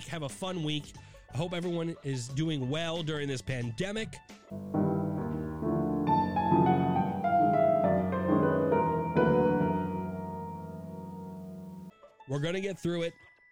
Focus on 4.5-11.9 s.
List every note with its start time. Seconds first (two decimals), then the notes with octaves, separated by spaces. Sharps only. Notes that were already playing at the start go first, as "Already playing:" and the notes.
Already playing: G1
4.74 G2 D#3 G3
5.18 D#2
5.62 D3 F3 A3
6.07 F#1 A5
6.36 G#5
6.51 F#2 C#3 F3
6.66 F#5
6.95 G2 G5
7.24 F5
7.39 D#3 G#3
7.53 E5
7.83 F#2 D5
8.12 C5
8.28 D#3 G#3 C#4
8.43 B4
8.71 E1 A#4
9.16 D2 D3 F#3 A#3 B4
9.60 F#2 A#4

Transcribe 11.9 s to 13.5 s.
We're going to get through it